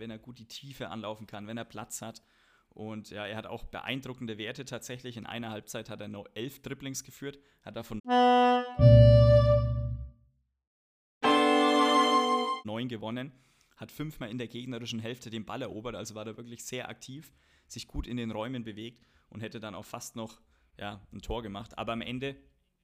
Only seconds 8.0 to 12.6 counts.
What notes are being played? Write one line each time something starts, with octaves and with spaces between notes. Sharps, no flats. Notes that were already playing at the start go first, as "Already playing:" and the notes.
B3
C2 A#2 D5
B3 D4 A4 G5 C6